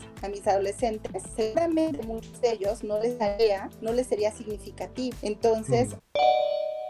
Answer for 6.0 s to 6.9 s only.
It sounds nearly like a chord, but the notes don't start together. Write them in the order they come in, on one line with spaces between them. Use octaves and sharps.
D5 F#5 D#5